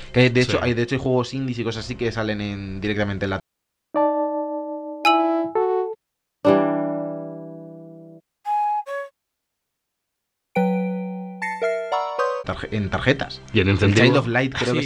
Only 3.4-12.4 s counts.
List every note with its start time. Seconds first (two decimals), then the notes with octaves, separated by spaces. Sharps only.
3.94 D#4 D5 A5
5.05 E4 G#5 E6 F#7
5.55 F#4 A4
6.45 E3 G3 D4
8.46 G#5
8.86 C#5
10.55 F#3 B4 G5 D7
11.42 A5 A6 A#6 C7 C#7
11.62 A#4 E5 F6 C7
11.92 D5 F#5 A#5 B5 C#6 E6
12.18 B4 C#5 C6 C#6 D#6 G6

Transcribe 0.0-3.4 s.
Que de hecho, Sí. hay, de hecho hay juegos indies y cosas así que salen en, directamente en, la